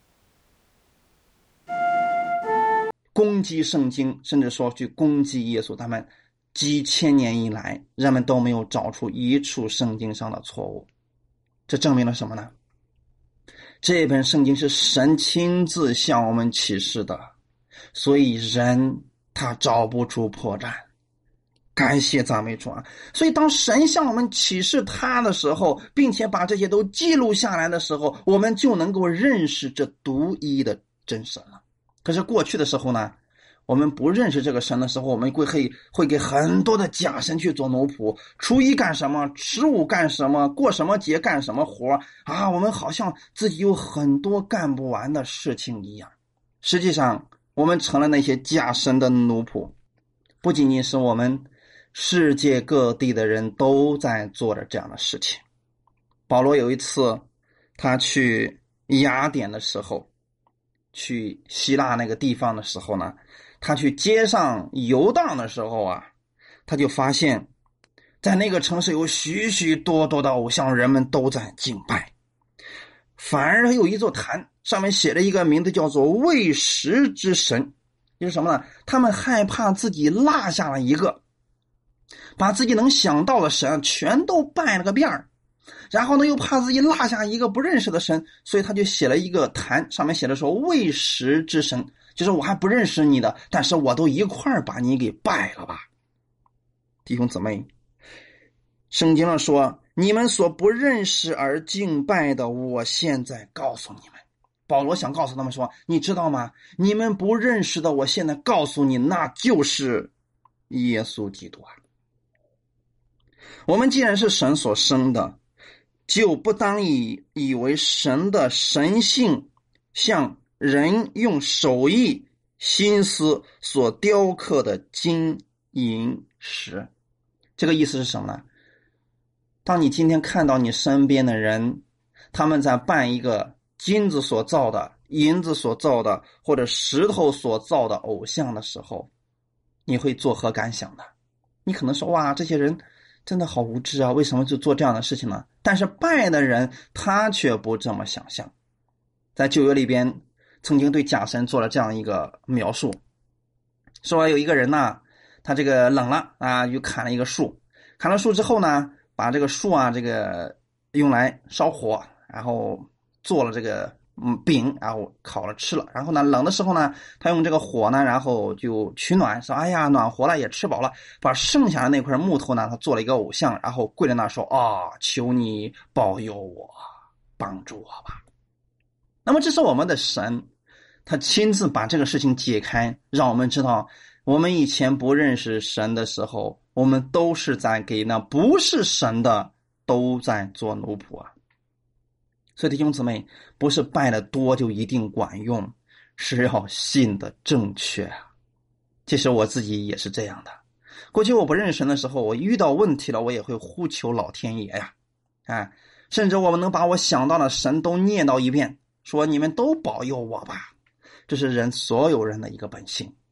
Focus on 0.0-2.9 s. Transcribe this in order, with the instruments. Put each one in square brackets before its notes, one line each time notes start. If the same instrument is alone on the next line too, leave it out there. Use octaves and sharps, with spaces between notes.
[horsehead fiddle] F5
A4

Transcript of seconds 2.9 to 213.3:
攻击圣经，甚至说去攻击耶稣。他们几千年以来，人们都没有找出一处圣经上的错误。这证明了什么呢？这本圣经是神亲自向我们启示的，所以人他找不出破绽。感谢赞美主啊！所以当神向我们启示他的时候，并且把这些都记录下来的时候，我们就能够认识这独一的真神了。可是过去的时候呢，我们不认识这个神的时候，我们会会会给很多的假神去做奴仆。初一干什么？十五干什么？过什么节干什么活啊？我们好像自己有很多干不完的事情一样。实际上，我们成了那些假神的奴仆，不仅仅是我们。世界各地的人都在做着这样的事情。保罗有一次，他去雅典的时候，去希腊那个地方的时候呢，他去街上游荡的时候啊，他就发现，在那个城市有许许多多的偶像，人们都在敬拜。反而有一座坛，上面写着一个名字，叫做“喂食之神”，就是什么呢？他们害怕自己落下了一个。把自己能想到的神全都拜了个遍儿，然后呢，又怕自己落下一个不认识的神，所以他就写了一个坛，上面写的说“未识之神”，就是我还不认识你的，但是我都一块把你给拜了吧，弟兄姊妹。圣经上说：“你们所不认识而敬拜的，我现在告诉你们。”保罗想告诉他们说：“你知道吗？你们不认识的，我现在告诉你，那就是耶稣基督啊。”我们既然是神所生的，就不当以以为神的神性像人用手艺心思所雕刻的金银石。这个意思是什么呢？当你今天看到你身边的人，他们在办一个金子所造的、银子所造的或者石头所造的偶像的时候，你会作何感想呢？你可能说：“哇，这些人。”真的好无知啊！为什么就做这样的事情呢？但是拜的人他却不这么想象。在旧约里边，曾经对假神做了这样一个描述：说有一个人呢，他这个冷了啊，就砍了一个树，砍了树之后呢，把这个树啊，这个用来烧火，然后做了这个。嗯，饼，然后烤了吃了，然后呢，冷的时候呢，他用这个火呢，然后就取暖，说：“哎呀，暖和了，也吃饱了。”把剩下的那块木头呢，他做了一个偶像，然后跪在那说：“啊，求你保佑我，帮助我吧。”那么，这是我们的神，他亲自把这个事情解开，让我们知道，我们以前不认识神的时候，我们都是在给那不是神的都在做奴仆啊。所以弟兄姊妹，不是拜的多就一定管用，是要信的正确啊。其实我自己也是这样的。过去我不认神的时候，我遇到问题了，我也会呼求老天爷呀，啊，甚至我们能把我想到的神都念叨一遍，说你们都保佑我吧。这是人所有人的一个本性